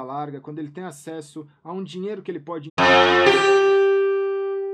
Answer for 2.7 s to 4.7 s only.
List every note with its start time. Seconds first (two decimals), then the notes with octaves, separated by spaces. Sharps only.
2.78 F2
3.26 G4